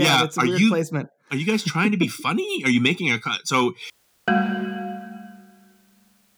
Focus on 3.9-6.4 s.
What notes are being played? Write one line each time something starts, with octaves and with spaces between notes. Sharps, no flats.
G3 A3 F#4